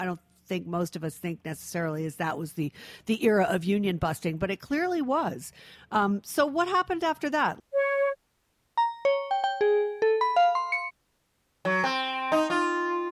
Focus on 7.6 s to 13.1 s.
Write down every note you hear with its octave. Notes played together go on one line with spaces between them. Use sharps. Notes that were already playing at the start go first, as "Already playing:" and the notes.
C#5
A#5
C#5
G5
G5
G#4
A4
B5
F5
C6
C#7
F#3
C4
D#4
F4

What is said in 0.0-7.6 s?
don't think most of us think necessarily is that was the the era of union busting, but it clearly was. Um, so what happened after that?